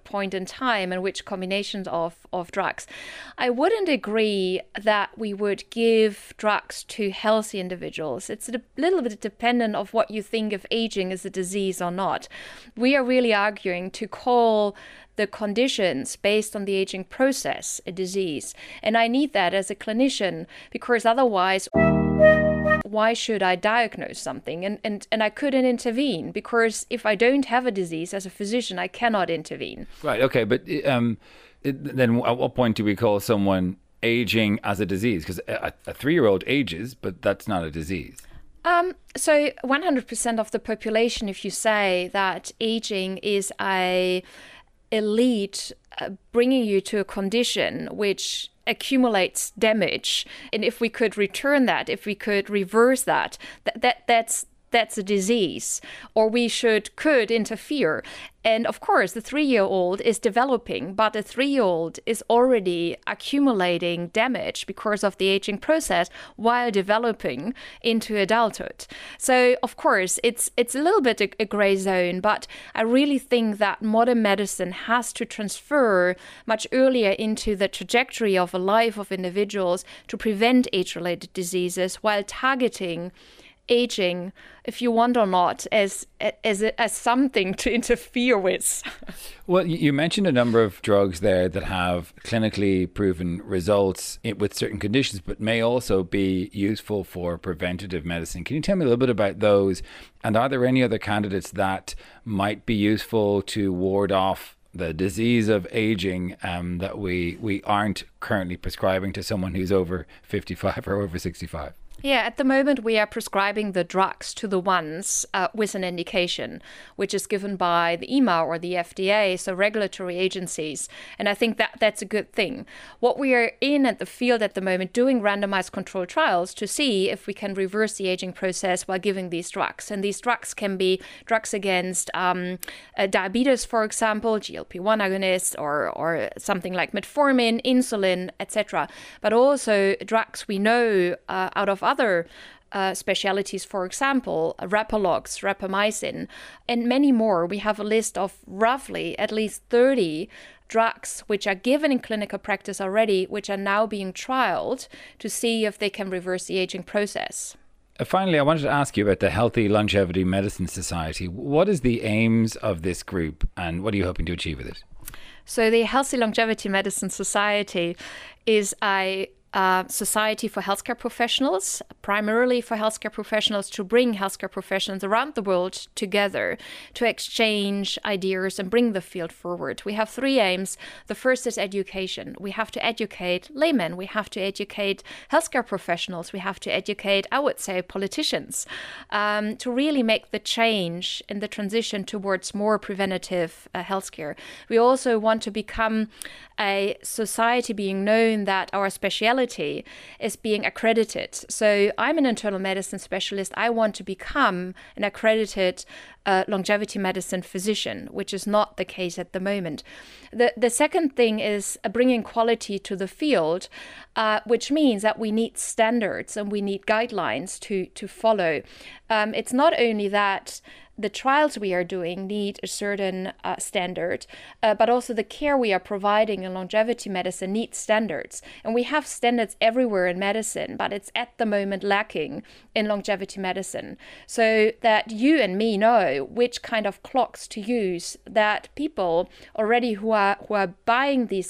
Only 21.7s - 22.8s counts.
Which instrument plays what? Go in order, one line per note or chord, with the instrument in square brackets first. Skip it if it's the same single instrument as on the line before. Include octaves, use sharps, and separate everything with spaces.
[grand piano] D#2 D#3 G3 [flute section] E5
[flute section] D#5
D#5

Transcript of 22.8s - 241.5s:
why should I diagnose something? And, and, and I couldn't intervene because if I don't have a disease as a physician, I cannot intervene. Right, okay. But um, then at what point do we call someone aging as a disease? Because a, a three year old ages, but that's not a disease. Um, so 100% of the population, if you say that aging is a elite uh, bringing you to a condition which accumulates damage. And if we could return that if we could reverse that that, that that's that's a disease or we should could interfere. And of course the 3 year old is developing but the 3 year old is already accumulating damage because of the aging process while developing into adulthood. So of course it's it's a little bit a, a gray zone but i really think that modern medicine has to transfer much earlier into the trajectory of a life of individuals to prevent age related diseases while targeting aging, if you want or not, as as as something to interfere with. well, you mentioned a number of drugs there that have clinically proven results with certain conditions, but may also be useful for preventative medicine. Can you tell me a little bit about those? And are there any other candidates that might be useful to ward off? The disease of aging um, that we, we aren't currently prescribing to someone who's over 55 or over 65. Yeah, at the moment we are prescribing the drugs to the ones uh, with an indication, which is given by the EMA or the FDA, so regulatory agencies. And I think that that's a good thing. What we are in at the field at the moment, doing randomized controlled trials to see if we can reverse the aging process while giving these drugs. And these drugs can be drugs against um, uh, diabetes, for example, GLP-1 agonists, or or something like metformin, insulin, etc. But also drugs we know uh, out of other uh, specialities, for example, rapalogs, rapamycin, and many more. We have a list of roughly at least 30 drugs which are given in clinical practice already, which are now being trialed to see if they can reverse the aging process. Uh, finally, I wanted to ask you about the Healthy Longevity Medicine Society. What is the aims of this group and what are you hoping to achieve with it? So, the Healthy Longevity Medicine Society is a uh, society for healthcare professionals, primarily for healthcare professionals, to bring healthcare professionals around the world together to exchange ideas and bring the field forward. We have three aims. The first is education. We have to educate laymen, we have to educate healthcare professionals, we have to educate, I would say, politicians um, to really make the change in the transition towards more preventative uh, healthcare. We also want to become a society being known that our speciality is being accredited. So I'm an internal medicine specialist. I want to become an accredited uh, longevity medicine physician, which is not the case at the moment. The, the second thing is bringing quality to the field, uh, which means that we need standards and we need guidelines to, to follow. Um, it's not only that the trials we are doing need a certain uh, standard, uh, but also the care we are providing in longevity medicine needs standards. And we have standards everywhere in medicine, but it's at the moment lacking in longevity medicine. So that you and me know which kind of clocks to use, that people already who are who are buying these